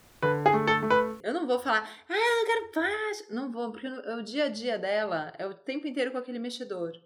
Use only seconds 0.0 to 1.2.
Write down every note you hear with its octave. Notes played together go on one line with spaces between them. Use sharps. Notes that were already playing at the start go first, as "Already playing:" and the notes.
D3 B4
G#4
A3
A4
A3
B4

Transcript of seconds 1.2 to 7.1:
Eu não vou falar, ah, eu não quero plástico. Não vou, porque o dia a dia dela é o tempo inteiro com aquele mexedor.